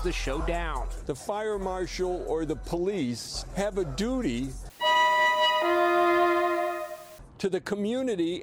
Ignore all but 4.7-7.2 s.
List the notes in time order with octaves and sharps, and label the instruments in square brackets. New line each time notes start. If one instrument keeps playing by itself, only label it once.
[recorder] D#5 [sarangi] B5
[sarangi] F4